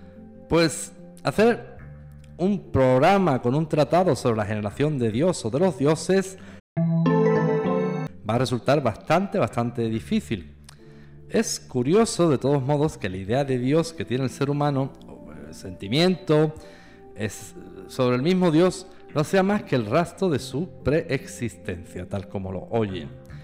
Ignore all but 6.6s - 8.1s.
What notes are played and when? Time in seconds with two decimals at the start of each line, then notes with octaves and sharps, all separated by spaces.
6.77 E3
7.06 A3 C4 A4
7.26 B4
7.35 D#3 A4
7.64 F#3 C4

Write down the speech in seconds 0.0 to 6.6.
Pues hacer un programa con un tratado sobre la generación de Dios o de los dioses